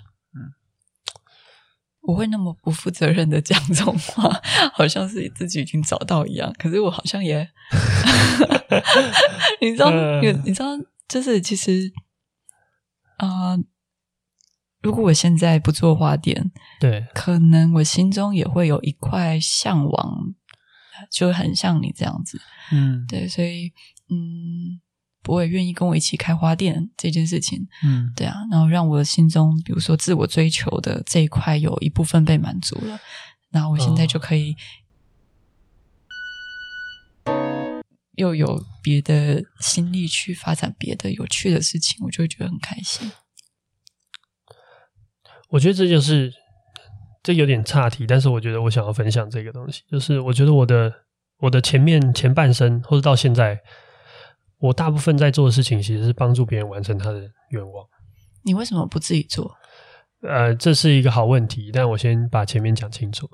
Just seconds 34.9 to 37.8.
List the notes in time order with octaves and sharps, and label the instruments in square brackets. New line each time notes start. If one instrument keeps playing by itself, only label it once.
[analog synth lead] F#6
[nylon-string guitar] C#3 [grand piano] B3 D#4 A5 [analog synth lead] C#5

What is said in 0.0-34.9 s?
嗯，我会那么不负责任的讲这种话，好像是自己已经找到一样。可是我好像也你知道，有你知道，就是其实，啊、呃。如果我现在不做花店，对，可能我心中也会有一块向往，就很像你这样子，嗯，对，所以，嗯，我也愿意跟我一起开花店这件事情，嗯，对啊，然后让我的心中，比如说自我追求的这一块有一部分被满足了，那我现在就可以